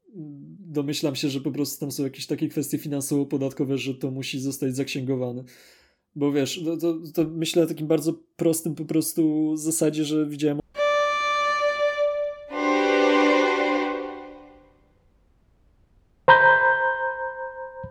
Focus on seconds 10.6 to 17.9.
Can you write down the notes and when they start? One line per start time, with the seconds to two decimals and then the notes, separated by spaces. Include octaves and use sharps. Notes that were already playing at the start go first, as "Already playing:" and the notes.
10.77 D5
12.52 D4 F#4 G4 B4 C5
16.28 C5 A#5 B5 G6